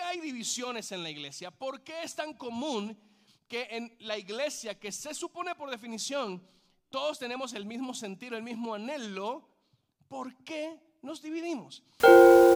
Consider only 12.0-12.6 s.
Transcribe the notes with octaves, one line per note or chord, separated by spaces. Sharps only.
F4 A#4 C5 G5